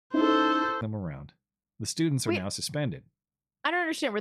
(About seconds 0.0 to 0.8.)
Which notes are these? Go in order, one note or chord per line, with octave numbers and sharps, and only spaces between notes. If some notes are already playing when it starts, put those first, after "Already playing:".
C#4 D#4 E4 A4 C5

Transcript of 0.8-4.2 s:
them around. The students are Wait. now suspended. I don't understand. Were